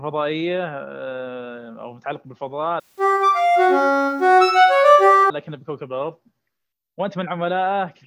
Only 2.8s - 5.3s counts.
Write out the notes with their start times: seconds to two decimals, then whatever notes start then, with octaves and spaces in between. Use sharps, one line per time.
3.00 G4
3.22 D6
3.35 F5
3.58 F#4
3.70 C#4
4.21 F#4
4.41 E6
4.55 F#5
4.70 C#5
4.84 D5
5.00 G4